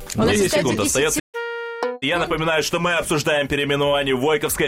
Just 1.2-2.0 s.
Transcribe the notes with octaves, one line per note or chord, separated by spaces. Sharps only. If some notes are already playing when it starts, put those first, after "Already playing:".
A#4
B3